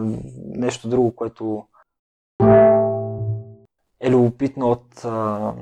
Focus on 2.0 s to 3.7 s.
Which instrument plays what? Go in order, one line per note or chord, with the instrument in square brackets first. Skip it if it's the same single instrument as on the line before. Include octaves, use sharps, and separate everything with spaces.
[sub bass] A2 [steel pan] A3 G4